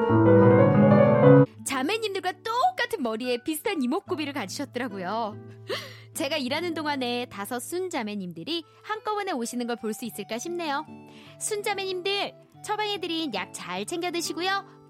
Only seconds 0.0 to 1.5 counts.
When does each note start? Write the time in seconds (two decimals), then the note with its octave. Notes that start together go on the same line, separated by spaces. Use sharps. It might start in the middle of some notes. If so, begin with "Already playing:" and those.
Already playing: A3 A#4
0.09 A2
0.26 G3 B4
0.36 A#4
0.42 B2 B4
0.51 C5
0.58 D3 C#5
0.74 G#3
0.83 C#5
0.90 B2 D5
0.99 C#5
1.07 A3
1.14 C5
1.22 C#3 B4